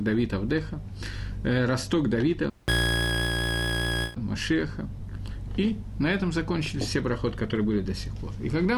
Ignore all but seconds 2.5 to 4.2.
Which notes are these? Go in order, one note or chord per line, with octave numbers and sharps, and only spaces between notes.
A#1 G#6